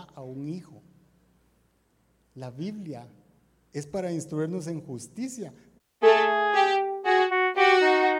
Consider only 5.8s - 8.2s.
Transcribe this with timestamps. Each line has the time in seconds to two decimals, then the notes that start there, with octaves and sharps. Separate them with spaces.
6.02 A3 G#4 A4
6.54 G4
7.05 F#4 G#4
7.31 F#4
7.56 F#4 G4
7.82 D#4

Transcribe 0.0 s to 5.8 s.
a un hijo. La Biblia es para instruirnos en justicia